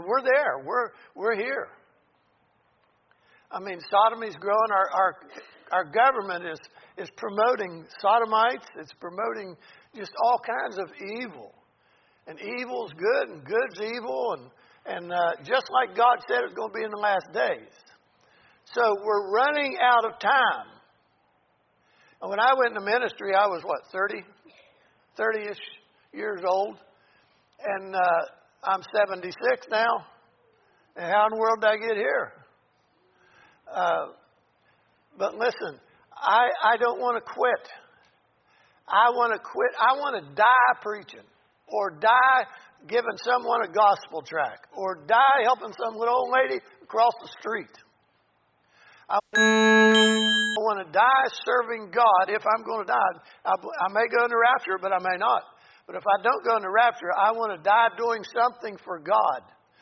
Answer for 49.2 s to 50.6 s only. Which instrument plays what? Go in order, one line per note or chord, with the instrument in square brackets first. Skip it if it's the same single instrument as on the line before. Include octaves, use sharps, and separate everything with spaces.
[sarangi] A3 [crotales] G#6
[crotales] G#6 G7